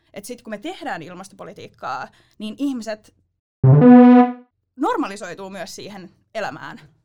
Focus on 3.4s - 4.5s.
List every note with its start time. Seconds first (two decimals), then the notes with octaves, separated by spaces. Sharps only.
3.64 C3
3.72 D3
3.81 B3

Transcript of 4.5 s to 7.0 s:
normalisoituu myös siihen elämään